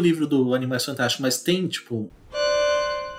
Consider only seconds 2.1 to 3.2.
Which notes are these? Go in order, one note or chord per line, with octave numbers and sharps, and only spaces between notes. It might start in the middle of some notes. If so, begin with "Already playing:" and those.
C5 D5 F#6